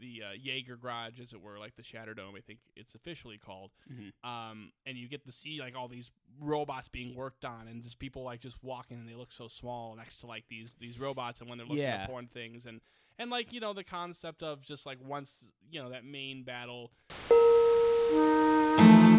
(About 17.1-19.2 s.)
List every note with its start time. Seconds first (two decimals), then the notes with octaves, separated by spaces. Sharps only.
17.31 A#4
18.09 D#4
18.78 E3 F3 A3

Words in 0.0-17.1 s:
the uh, Jaeger garage, as it were, like the Shatterdome, I think it's officially called. Um, and you get to see, like, all these robots being worked on and just people, like, just walking and they look so small next to, like, these, these robots and when they're looking Yeah. at porn things and and like you know the concept of just like once you know that main battle